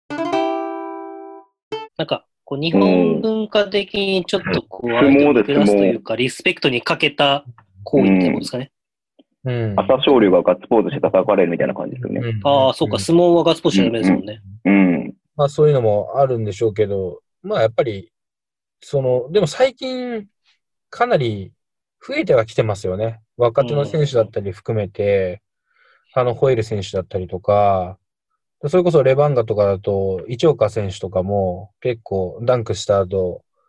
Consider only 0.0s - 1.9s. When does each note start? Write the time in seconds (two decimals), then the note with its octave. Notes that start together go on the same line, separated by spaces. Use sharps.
0.10 D4
0.18 E4
0.25 F4
0.32 E4 G4
1.72 A4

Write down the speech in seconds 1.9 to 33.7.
なんか、こう日本文化的にちょっとこう、うん相手を相撲です出すというか、リスペクトに欠けた行為ってことですかね。うん。朝青龍がガッツポーズして叩かれるみたいな感じですよね。うんああ、そうか、相撲はガッツポーズしちゃダメですもんね。うん。まあそういうのもあるんでしょうけど、まあやっぱり、その、でも最近、かなり増えてはきてますよね。若手の選手だったり含めて、あの、ホエル選手だったりとか、それこそレバンガとかだと、市岡選手とかも結構ダンクした後、